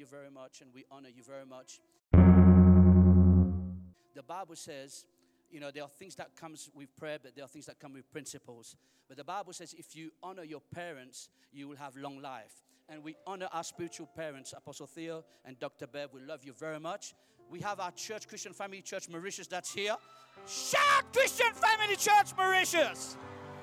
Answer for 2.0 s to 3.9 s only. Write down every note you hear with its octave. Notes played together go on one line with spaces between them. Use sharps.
F2 F#3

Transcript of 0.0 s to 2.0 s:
you very much and we honor you very much.